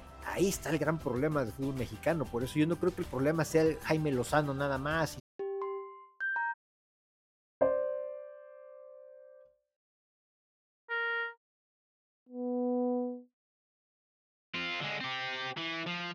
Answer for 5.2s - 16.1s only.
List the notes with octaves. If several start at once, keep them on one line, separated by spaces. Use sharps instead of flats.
G4
C6
G6
A#5
C5 D5
A#4
B3
C4 F4
D3 G#3
C4 G4
E3
F3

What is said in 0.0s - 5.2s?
ahí está el gran problema del fútbol mexicano. Por eso yo no creo que el problema sea el Jaime Lozano nada más y